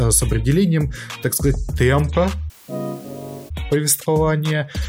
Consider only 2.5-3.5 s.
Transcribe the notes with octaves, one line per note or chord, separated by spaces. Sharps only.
C#3 G3 B3 F4 D#5
G1 C#3